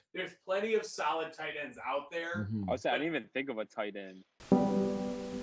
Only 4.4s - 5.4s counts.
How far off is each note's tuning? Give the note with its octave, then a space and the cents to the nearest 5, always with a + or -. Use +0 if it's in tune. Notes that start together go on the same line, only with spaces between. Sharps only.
G3 +0 B3 +0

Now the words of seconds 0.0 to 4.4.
There's plenty of solid tight ends out there. Mhm. I was saying, I didn't even think of a tight end.